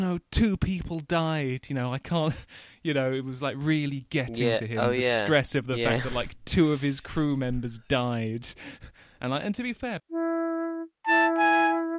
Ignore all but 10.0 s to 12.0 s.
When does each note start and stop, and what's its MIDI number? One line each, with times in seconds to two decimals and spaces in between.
10.10 10.82 64
11.07 11.96 64
11.07 11.27 81
11.38 11.77 80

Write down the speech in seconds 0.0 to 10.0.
no, two people died." You know, I can't. You know, it was like really getting Yeah, to him oh, the yeah, stress of the yeah. fact that like two of his crew members died. And like, and to be fair,